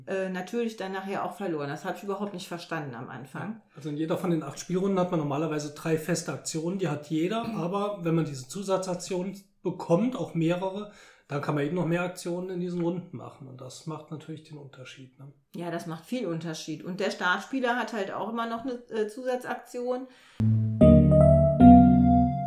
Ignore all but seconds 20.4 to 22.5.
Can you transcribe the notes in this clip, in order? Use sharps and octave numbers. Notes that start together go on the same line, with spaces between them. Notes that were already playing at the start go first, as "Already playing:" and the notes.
Already playing: A2 A3
D#2 D3 F#3 A#3 D#5
D#5
E5
D#2 C#3 F#3 B3 F5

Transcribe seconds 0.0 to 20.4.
äh, natürlich dann nachher auch verloren. Das habe ich überhaupt nicht verstanden am Anfang. Also in jeder von den acht Spielrunden hat man normalerweise drei feste Aktionen, die hat jeder, aber wenn man diese Zusatzaktionen bekommt, auch mehrere, dann kann man eben noch mehr Aktionen in diesen Runden machen und das macht natürlich den Unterschied. Ne? Ja, das macht viel Unterschied. Und der Startspieler hat halt auch immer noch eine äh, Zusatzaktion.